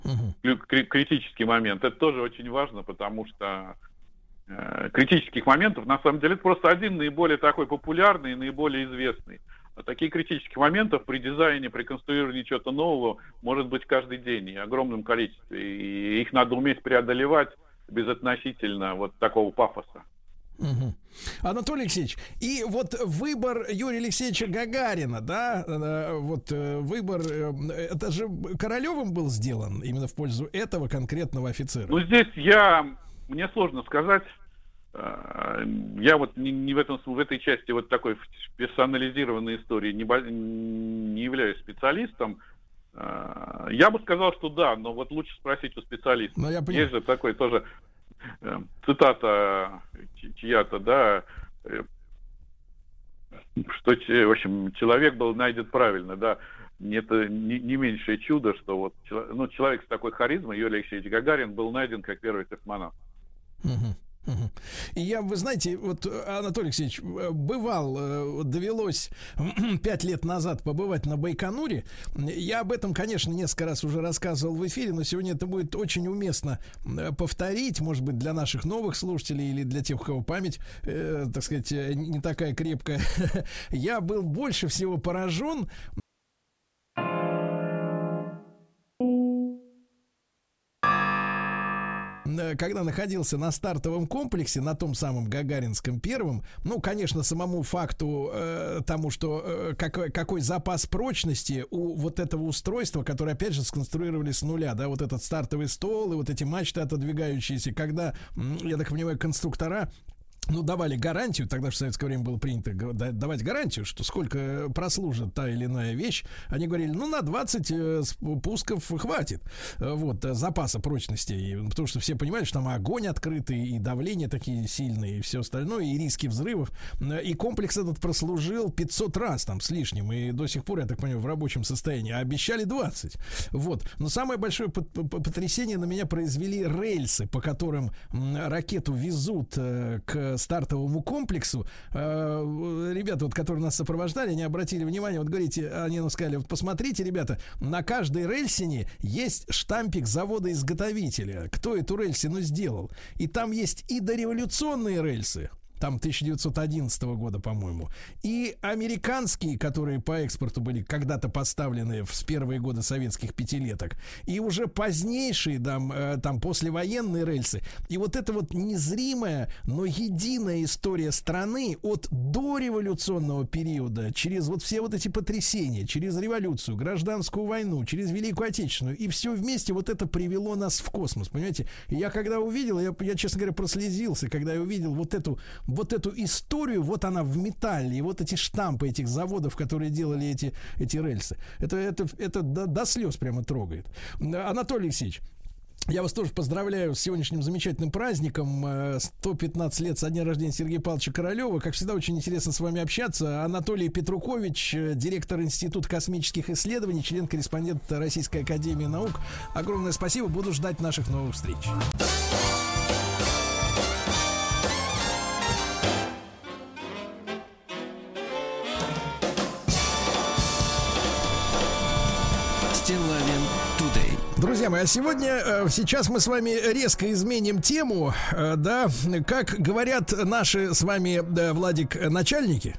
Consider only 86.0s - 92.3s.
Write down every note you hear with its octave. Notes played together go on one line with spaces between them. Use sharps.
E3 F3 G#3 D4 F4
B3
G1 D6 G#6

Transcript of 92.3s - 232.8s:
когда находился на стартовом комплексе, на том самом Гагаринском первом. Ну, конечно, самому факту э, тому, что э, какой, какой запас прочности у вот этого устройства, которое, опять же, сконструировали с нуля, да, вот этот стартовый стол и вот эти мачты отодвигающиеся, когда, я так понимаю, конструктора ну, давали гарантию, тогда в советское время было принято давать гарантию, что сколько прослужит та или иная вещь. Они говорили, ну, на 20 э, пусков хватит э, вот, э, запаса прочности. Потому что все понимают, что там огонь открытый, и давление такие сильные, и все остальное, и риски взрывов. Э, И комплекс этот прослужил 500 раз там с лишним, и до сих пор, я так понимаю, в рабочем состоянии. А обещали 20. Вот. Но самое большое потрясение на меня произвели рельсы, по которым ракету везут э, стартовому комплексу. Э, Ребята, вот, которые нас сопровождали, они обратили внимание, вот говорите, они нам сказали, вот посмотрите, ребята, на каждой рельсине есть штампик завода-изготовителя. Кто эту рельсину сделал? И там есть и дореволюционные рельсы, там 1911 года, по-моему. И американские, которые по экспорту были когда-то поставлены в с первые годы советских пятилеток. И уже позднейшие, там, э, там послевоенные рельсы. И вот это вот незримая, но единая история страны от дореволюционного периода, через вот все вот эти потрясения, через революцию, гражданскую войну, через Великую Отечественную. И все вместе вот это привело нас в космос, понимаете? Я когда увидел, я, я, честно говоря, прослезился, когда я увидел вот эту вот эту историю, вот она в металле, и вот эти штампы этих заводов, которые делали эти, эти рельсы. Это, это, это до, до слез прямо трогает. Анатолий Алексеевич, я вас тоже поздравляю с сегодняшним замечательным праздником. Э, 115 лет со дня рождения Сергея Павловича Королева. Как всегда, очень интересно с вами общаться. Анатолий Петрукович, э, директор Института космических исследований, член-корреспондент Российской Академии Наук. Огромное спасибо. Буду ждать наших новых встреч. Мои, а сегодня, э, сейчас мы с вами резко изменим тему, э, да, как говорят наши с вами, да, Владик, э, начальники.